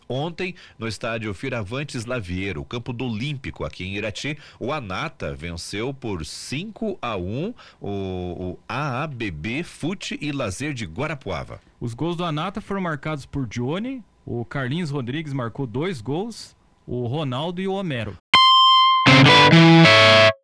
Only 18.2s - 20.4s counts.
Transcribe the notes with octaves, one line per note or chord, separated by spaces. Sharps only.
C6
C#3 C4
D3 B4
E3
C#5 E5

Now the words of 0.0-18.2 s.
Ontem, no estádio Firavantes Laviero, campo do Olímpico aqui em Irati, o Anata venceu por 5 a 1 o, o AABB Fute e Lazer de Guarapuava. Os gols do Anata foram marcados por Johnny, o Carlinhos Rodrigues marcou dois gols o Ronaldo e o Homero.